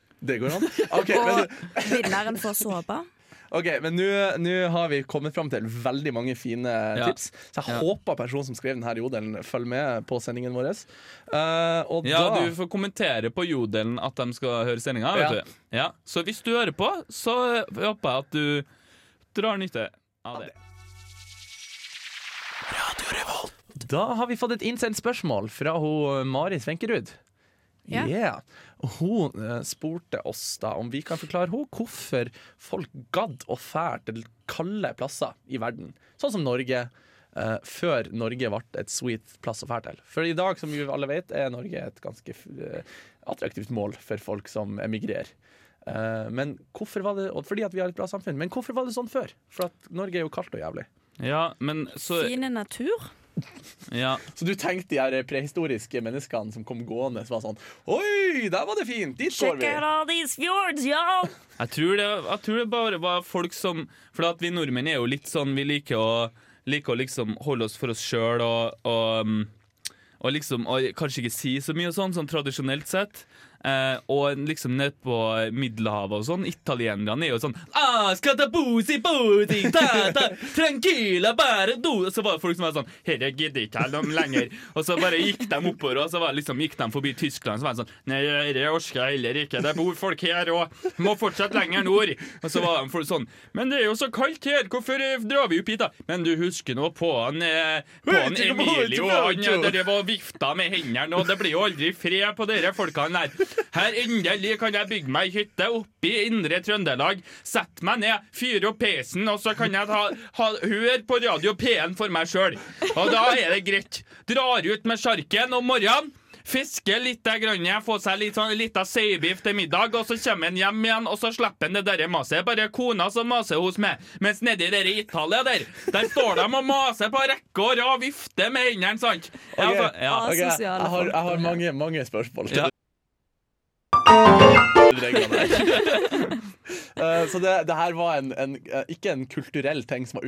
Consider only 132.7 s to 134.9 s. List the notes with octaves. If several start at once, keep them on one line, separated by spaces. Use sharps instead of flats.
D6
A3 A#5 D#6 F7
F2 G3 C6
F2 A#2 G#3 C5 C#5 F7
D#6 F6 C7 E7
F4 A4 A#4 D5